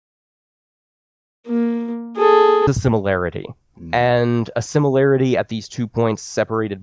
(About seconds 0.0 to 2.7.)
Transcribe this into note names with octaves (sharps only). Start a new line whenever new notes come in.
A#3
G#4 A4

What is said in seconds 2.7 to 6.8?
a similarity, and a similarity at these two points separated